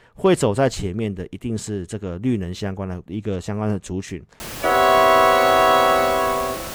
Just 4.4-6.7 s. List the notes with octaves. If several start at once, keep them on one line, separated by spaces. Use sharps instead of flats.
C3 B3 E4 C#5